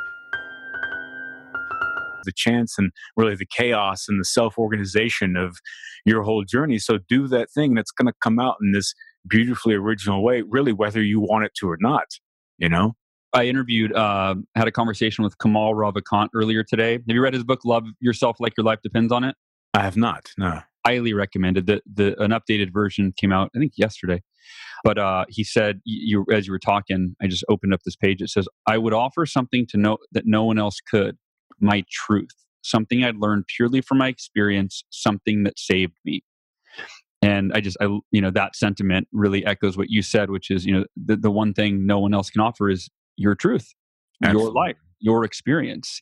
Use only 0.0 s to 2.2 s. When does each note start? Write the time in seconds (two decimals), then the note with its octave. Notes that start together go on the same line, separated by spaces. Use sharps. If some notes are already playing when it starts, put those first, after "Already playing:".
Already playing: F6
0.33 G6
0.74 F#6
0.83 G6
0.92 F#6
1.55 F6
1.71 E6
1.81 F6
1.97 F6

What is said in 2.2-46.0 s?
the chance and really the chaos and the self organization of your whole journey. So do that thing that's going to come out in this beautifully original way, really, whether you want it to or not, you know? I interviewed, uh, had a conversation with Kamal Ravikant earlier today. Have you read his book, Love Yourself Like Your Life Depends on It? I have not, no highly recommended. The the an updated version came out I think yesterday. But uh, he said, you, as you were talking, I just opened up this page. It says, "I would offer something to know that no one else could. My truth, something I'd learned purely from my experience, something that saved me." And I just, I, you know, that sentiment really echoes what you said, which is, you know, the, the one thing no one else can offer is your truth, Absolutely. your life, your experience.